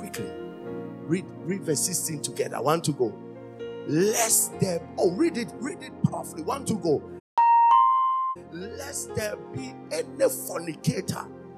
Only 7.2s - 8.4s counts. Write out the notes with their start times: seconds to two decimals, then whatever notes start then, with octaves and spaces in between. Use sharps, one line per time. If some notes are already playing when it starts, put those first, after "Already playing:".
7.38 A#5
7.71 C6